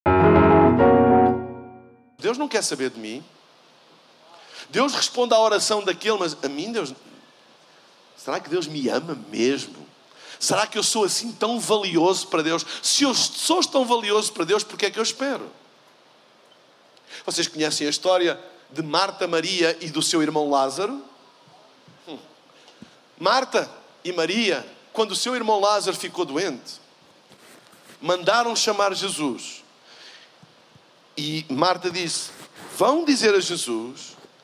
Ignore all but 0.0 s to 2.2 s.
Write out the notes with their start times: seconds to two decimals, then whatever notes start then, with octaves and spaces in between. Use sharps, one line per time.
0.06 F#2
0.20 E3 G#3
0.36 F#2
0.50 E3 G#3
0.64 B2
0.79 A#3 C#4 F#4 A#4
0.94 B2
1.08 A#3 C#4 F#4 A#4